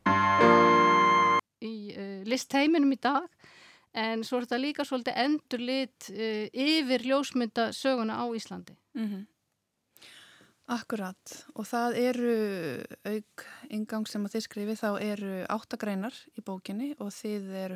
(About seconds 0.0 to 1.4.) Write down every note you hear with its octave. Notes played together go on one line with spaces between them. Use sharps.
G2 C6
F3 A#3 D4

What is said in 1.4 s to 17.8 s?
í uh, listheiminum í dag en svo er þetta líka svolítið endur lit uh, yfir ljósmyndasöguna á Íslandi. Mm -hmm. Akkurat og það eru auk yngang sem að þið skrifi þá eru áttagreinar í bókinni og þið eru